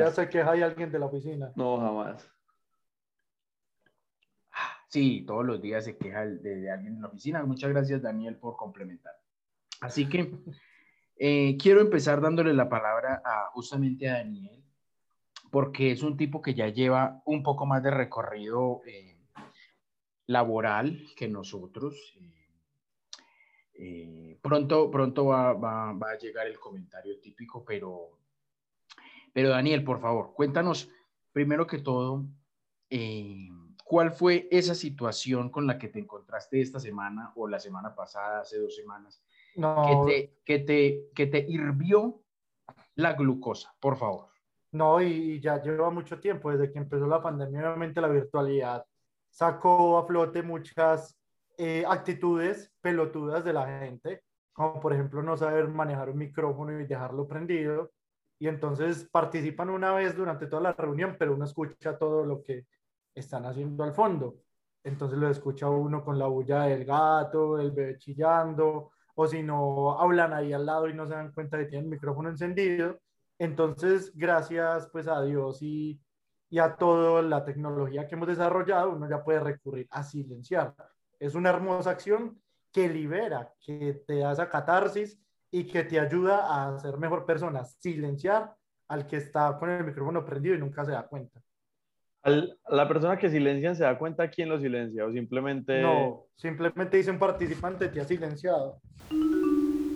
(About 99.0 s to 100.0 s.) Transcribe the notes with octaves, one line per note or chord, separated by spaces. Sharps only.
D#4
E4
F#4
D4